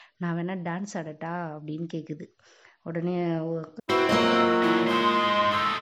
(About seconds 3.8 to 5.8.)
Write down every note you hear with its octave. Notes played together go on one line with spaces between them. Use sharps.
C4 E4 F#4 B4
F#3 A#3 F4 D#5 E6
A#2 E3 E4
G#3 D#4 C5 C6
A3 D#4 E6